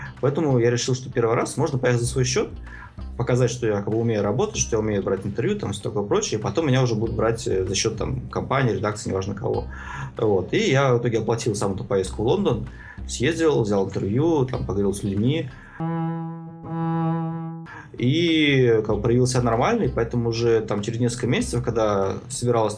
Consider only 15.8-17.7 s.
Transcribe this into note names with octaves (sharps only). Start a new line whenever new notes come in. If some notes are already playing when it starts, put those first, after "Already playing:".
Already playing: E3
E3